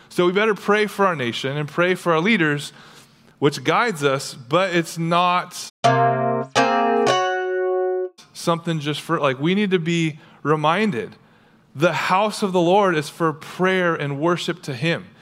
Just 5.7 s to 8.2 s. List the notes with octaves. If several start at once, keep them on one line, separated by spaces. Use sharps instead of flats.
C3 A#3
A#3 C4 G#4
F#4 C#5 F#5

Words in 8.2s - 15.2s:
something just for, like, we need to be reminded. The house of the Lord is for prayer and worship to Him.